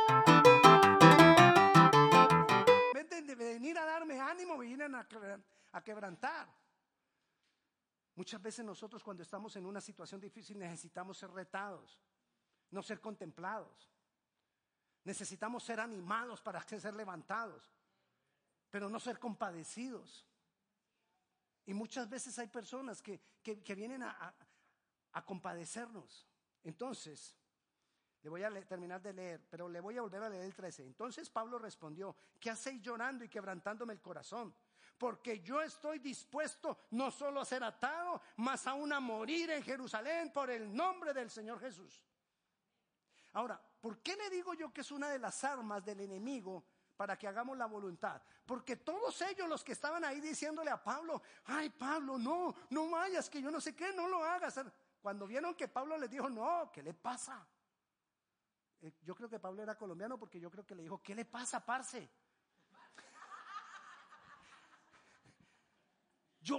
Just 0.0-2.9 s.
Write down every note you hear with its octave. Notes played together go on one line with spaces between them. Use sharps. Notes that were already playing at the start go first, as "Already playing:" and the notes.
Already playing: A4
C3
E3 B3 D4
C3 B4
E3 A3 C4 G4
G2
E3 G3 C4
D4
E2 E4
C3 G3 F4
G2 G4
E3 G3 C4
D3 A4
F3 A3 C4
E2
B2 G3
G2 B4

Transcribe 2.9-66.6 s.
vez de venir a darme ánimo, vinieron a quebrantar. Muchas veces nosotros cuando estamos en una situación difícil necesitamos ser retados, no ser contemplados. Necesitamos ser animados para ser levantados, pero no ser compadecidos. Y muchas veces hay personas que, vienen a, a compadecernos. Entonces, le voy a terminar de leer, pero le voy a volver a leer el 13. Entonces Pablo respondió, ¿qué hacéis llorando y quebrantándome el corazón? Porque yo estoy dispuesto no solo a ser atado, mas aún a morir en Jerusalén por el nombre del Señor Jesús. Ahora, ¿por qué le digo yo que es una de las armas del enemigo para que hagamos la voluntad? Porque todos ellos, los que estaban ahí diciéndole a Pablo, ay Pablo, no, no vayas, que yo no sé qué, no lo hagas. Cuando vieron que Pablo les dijo, no, ¿qué le pasa? Eh, yo creo que Pablo era colombiano porque yo creo que le dijo, ¿qué le pasa, parce? Yo